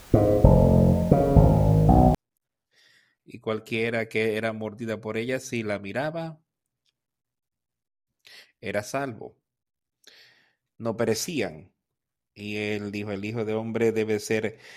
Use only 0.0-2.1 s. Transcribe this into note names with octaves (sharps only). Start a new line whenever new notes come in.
G#2
F1
C#3
G#1
B1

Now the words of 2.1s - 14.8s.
y cualquiera que era mordida por ella, si la miraba, era salvo. No perecían. Y él dijo, el Hijo de Hombre debe ser